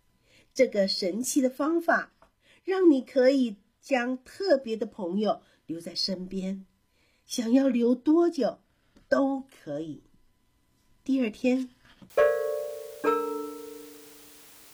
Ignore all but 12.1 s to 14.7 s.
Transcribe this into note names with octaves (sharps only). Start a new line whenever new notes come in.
A4 A#4 C5 D5 F5 C#6
D4 A4 A#4 A#5 E6